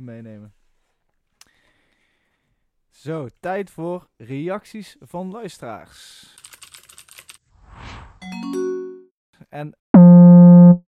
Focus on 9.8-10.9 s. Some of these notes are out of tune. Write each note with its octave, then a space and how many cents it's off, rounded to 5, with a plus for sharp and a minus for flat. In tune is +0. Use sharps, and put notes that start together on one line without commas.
F3 +10